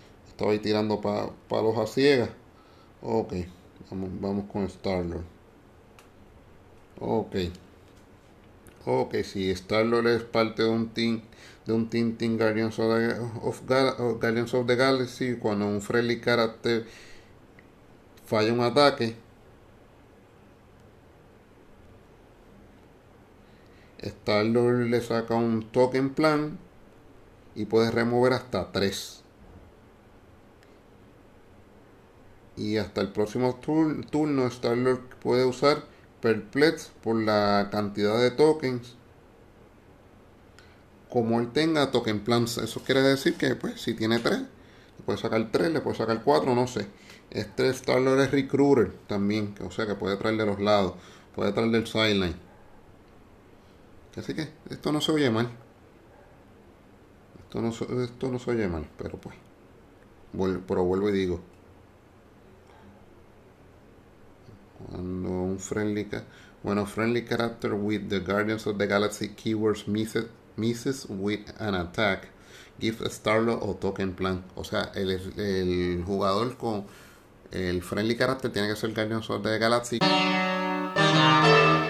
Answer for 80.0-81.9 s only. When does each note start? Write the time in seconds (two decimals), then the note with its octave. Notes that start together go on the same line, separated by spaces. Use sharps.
80.01 F#3 D4
80.96 D#3 G3 D5
81.12 C3 D#3
81.42 D#2 A4 E5